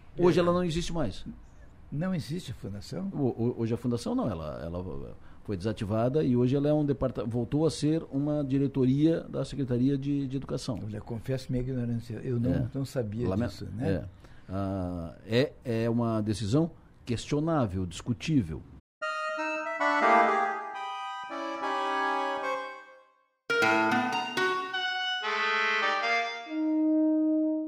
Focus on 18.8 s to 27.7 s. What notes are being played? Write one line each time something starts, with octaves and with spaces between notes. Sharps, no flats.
D#5 F6
D#4 E6
E5
D4 E5 F#5 B5 C#6
A3 A#3 E4 G4 D#5 F5
G4 G#4
G5 B5 D#6
C#4 E4 D5
C#4 D#4 G4 C#5 G#5 B5
C5 C#6
A#4
A2
B3
A#5
F#4
F#5
G#3 A3
D#4 G4 D5
A#3 F5
D#4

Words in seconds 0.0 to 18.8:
Hoje é. ela não existe mais. Não existe a fundação? O, hoje a fundação não, ela, ela foi desativada e hoje ela é um departamento, voltou a ser uma diretoria da Secretaria de, de Educação. Olha, confesso minha ignorância, eu não, é. não sabia disso. Né? É. Ah, é, é uma decisão questionável, discutível.